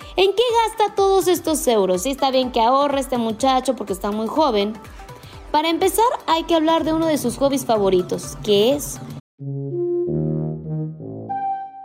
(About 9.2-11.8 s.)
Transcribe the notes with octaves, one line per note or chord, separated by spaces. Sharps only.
C#3
F4
D#2
D#3
A1
G5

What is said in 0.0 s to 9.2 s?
¿en qué gasta todos estos euros? Sí está bien que ahorre este muchacho porque está muy joven. Para empezar, hay que hablar de uno de sus hobbies favoritos, que es